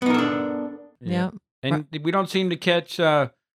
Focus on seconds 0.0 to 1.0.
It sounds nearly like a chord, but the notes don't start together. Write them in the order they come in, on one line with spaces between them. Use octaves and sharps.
B3 D#4 A#4 A4 D4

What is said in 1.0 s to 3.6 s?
Yeah. Yep. and we don't seem to catch uh